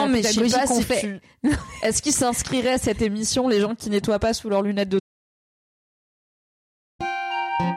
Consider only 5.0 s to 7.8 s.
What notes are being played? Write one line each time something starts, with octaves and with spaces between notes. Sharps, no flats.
F4 G5
A#5
F3 C#4